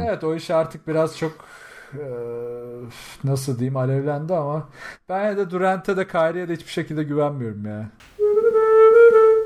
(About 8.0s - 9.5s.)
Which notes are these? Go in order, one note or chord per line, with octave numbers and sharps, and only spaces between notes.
G#4
A4
A#4
A4
A#4
A4